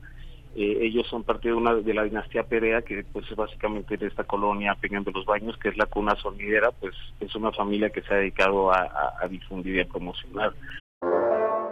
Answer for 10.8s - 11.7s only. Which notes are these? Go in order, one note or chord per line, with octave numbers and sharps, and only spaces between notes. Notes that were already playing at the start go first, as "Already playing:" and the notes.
F2
G2
A#2
A3